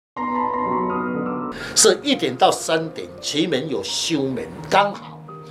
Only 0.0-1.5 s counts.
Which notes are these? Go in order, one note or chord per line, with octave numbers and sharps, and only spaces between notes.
B3 A#5 C6
A5 B5
B3
A#5 C6
F#3
B5 C#6
B3 D#6 F6
D3
D6 E6